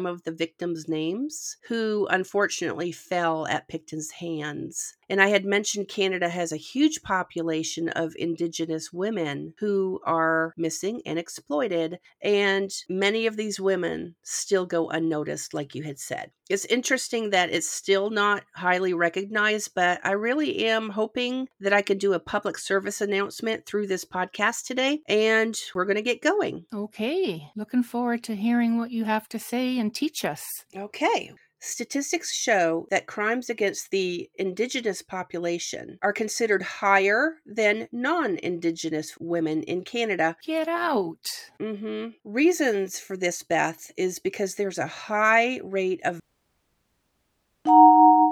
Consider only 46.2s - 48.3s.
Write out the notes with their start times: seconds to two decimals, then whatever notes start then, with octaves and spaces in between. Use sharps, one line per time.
47.65 D#4 F#5 A#5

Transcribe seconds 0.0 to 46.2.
of the victims victims' names who unfortunately fell at Pickton's hands. And I had mentioned Canada has a huge population of Indigenous women who are missing and exploited. And many of these women still go unnoticed, like you had said. It's interesting that it's still not highly recognized, but I really am hoping that I can do a public service announcement through this podcast today. And we're going to get going. Okay. Looking forward to hearing what you have to say and teach us. Okay. Statistics show that crimes against the indigenous population are considered higher than non indigenous women in Canada. Get out. Mm-hmm. Reasons for this, Beth, is because there's a high rate of